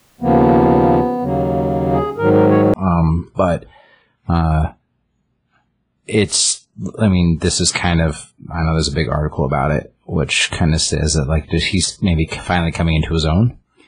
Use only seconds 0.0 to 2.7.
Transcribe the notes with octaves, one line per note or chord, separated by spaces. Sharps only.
D#2 C#3 F3 A#3 B3
D#2 C#3 F#3 A#3
G#4
G#2 D#3 F#3 A#4
A#4
C#5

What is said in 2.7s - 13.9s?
Um, but uh, it's, I mean, this is kind of, I know there's a big article about it, which kind of says that like he's maybe finally coming into his own.